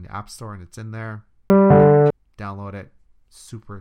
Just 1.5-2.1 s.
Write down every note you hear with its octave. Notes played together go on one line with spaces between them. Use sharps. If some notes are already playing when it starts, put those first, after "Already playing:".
Already playing: G3
D3